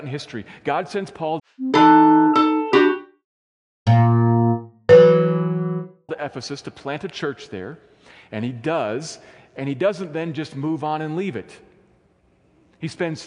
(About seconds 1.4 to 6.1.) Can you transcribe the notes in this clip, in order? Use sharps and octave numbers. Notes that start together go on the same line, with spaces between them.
C4
E3 D#4 A4
D#4 A4
D4 F#4 G4
A#2
E3 F#3 B4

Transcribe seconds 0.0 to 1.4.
in history. God sends Paul